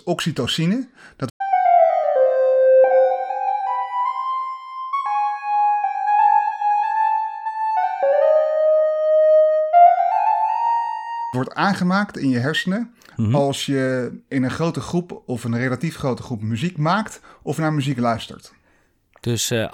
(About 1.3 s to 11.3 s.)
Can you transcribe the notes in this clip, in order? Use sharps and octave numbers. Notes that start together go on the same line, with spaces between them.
G5
F#5
F5
E5
D#5
D5
C5
G5
F#5
G5
G#5
G5
B5
C6
C#6
G#5
G5
G#5
G#5
A5
G#5
G#5
G#5
A5
A5
A5
A5
F#5
G5
C#5
D5
D#5
F5
F#5
G5
A5
G#5
A5
A#5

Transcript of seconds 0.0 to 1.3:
oxytocine. Dat